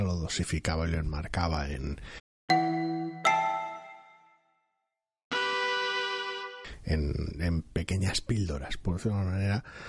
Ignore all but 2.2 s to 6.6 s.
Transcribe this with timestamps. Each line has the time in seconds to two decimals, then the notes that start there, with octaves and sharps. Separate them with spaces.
2.50 E3 F#5
3.25 E5 G5 A5 E6 C7
5.31 G4 B4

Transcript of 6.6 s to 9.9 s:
en, pequeñas píldoras, por decirlo de alguna manera.